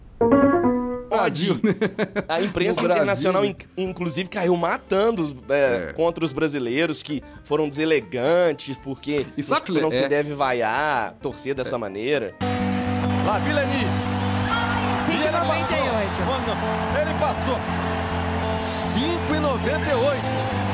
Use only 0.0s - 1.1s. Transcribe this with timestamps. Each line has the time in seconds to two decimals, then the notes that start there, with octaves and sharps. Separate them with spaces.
0.21 A#3
0.32 C#4
0.42 C#4
0.53 F4
0.64 B3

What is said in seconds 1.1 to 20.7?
Brasil, né? A imprensa internacional, Brasil... inclusive, caiu matando é, é. contra os brasileiros que foram deselegantes, porque e sabe, não é... se deve vaiar, torcer dessa é. maneira. La Vilani. 5,98. Ele passou. 5,98.